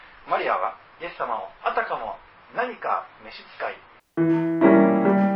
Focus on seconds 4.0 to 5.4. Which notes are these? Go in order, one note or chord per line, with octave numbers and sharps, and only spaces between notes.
E3
G3 A#3 C#4 E4
G3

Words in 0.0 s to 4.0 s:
マリアはイエス様をあたかも何か召使い、